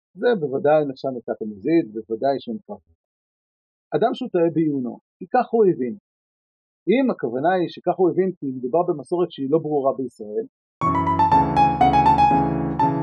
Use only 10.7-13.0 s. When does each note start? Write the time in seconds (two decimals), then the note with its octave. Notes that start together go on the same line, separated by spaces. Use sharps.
10.81 F#2 E3 C#6
10.95 B5
11.07 B5
11.19 A5
11.31 D2 C#3 E3 A5
11.57 G#5
11.81 D2 C#3 E3 F#5
11.93 G#5
12.06 A5
12.18 G#5
12.30 D2 C#3 E3
12.79 C#3 E3 A5